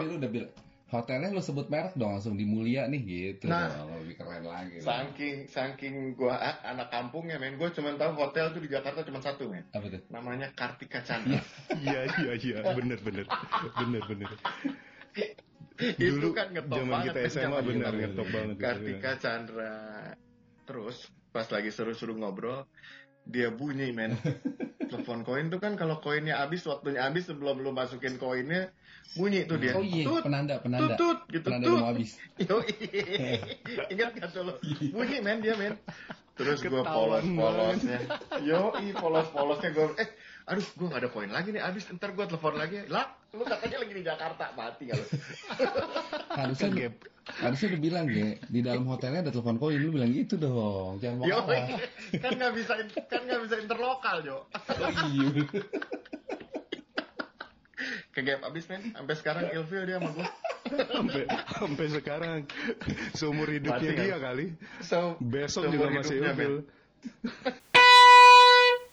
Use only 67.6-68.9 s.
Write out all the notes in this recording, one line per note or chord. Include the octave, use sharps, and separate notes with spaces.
B4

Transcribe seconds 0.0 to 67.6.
udah bilang hotelnya lu sebut merek dong langsung di Mulia nih gitu Nah. dong, lebih keren lagi. dong. saking saking gue anak kampungnya men, gue cuma tahu hotel tuh di Jakarta cuma satu men. Apa tuh? Namanya Kartika Chandra. Iya iya iya, bener bener, bener bener. itu Dulu kan ngetop zaman banget kita SMA zaman bener ngetop banget. Kartika Chandra. Terus pas lagi seru-seru ngobrol, dia bunyi men. Telepon koin tuh kan kalau koinnya habis, waktunya habis sebelum lu masukin koinnya, bunyi tuh dia. Oh iya, Tut, penanda, penanda. Tut, tut, gitu, penanda tut. habis. Yo, ingat gak tuh lo? Bunyi men dia men. Terus gue Ketahuan polos-polosnya. Yo, polos-polosnya gue. Eh, aduh gue gak ada poin lagi nih habis. Ntar gue telepon lagi. Lah, lu katanya lagi di Jakarta. Mati lu? Harusnya lu, harusnya lu bilang ya di dalam hotelnya ada telepon koin lu bilang gitu dong. Jangan mau Yo, kalah. kan nggak bisa kan nggak bisa interlokal yo. Oh, iya. Kegap abis men. Sampai sekarang ilfil dia sama gue. sampai sampai sekarang seumur hidupnya Mati kan? dia kali. So, Besok juga masih ilfil.